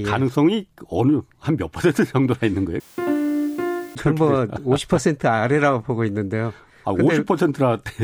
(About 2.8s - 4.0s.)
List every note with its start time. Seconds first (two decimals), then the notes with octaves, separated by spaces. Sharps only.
2.98 F4
3.07 D4
3.58 F4